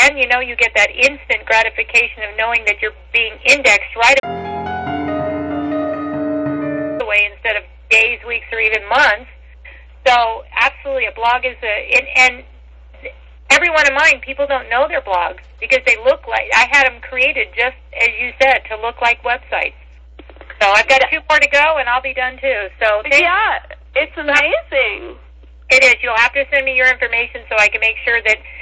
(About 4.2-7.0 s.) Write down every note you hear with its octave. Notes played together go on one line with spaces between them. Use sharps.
F1 F5
G#5
F1
F#5
D3 F5
D#5
D3
D#5
D4 F5
D#5
D4
D#5
D3 D#5
D3 D#5
D5
D#5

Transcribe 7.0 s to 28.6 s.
away instead of days, weeks, or even months. So, absolutely, a blog is a and, and every one of mine, people don't know their blogs because they look like I had them created just as you said to look like websites. So I've got two more to go, and I'll be done too. So yeah, it's amazing. It is. You'll have to send me your information so I can make sure that